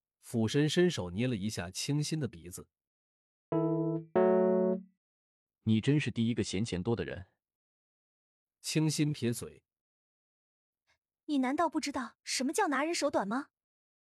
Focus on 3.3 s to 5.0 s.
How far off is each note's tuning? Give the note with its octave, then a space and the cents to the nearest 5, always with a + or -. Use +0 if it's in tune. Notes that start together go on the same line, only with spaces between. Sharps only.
D#3 +30 E4 +0 A4 +0
F#3 +0 A3 +0